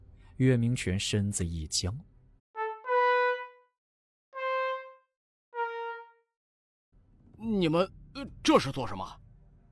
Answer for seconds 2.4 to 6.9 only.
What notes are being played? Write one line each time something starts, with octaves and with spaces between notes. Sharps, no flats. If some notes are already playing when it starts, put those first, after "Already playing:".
A4
B4
C5
A#4